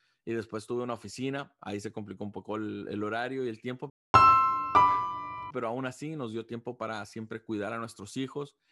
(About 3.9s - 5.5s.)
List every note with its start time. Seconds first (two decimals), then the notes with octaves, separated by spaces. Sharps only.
4.14 C6 E6
4.75 B5 D6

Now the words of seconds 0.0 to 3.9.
y después tuve una oficina, ahí se complicó un poco el, horario y el tiempo,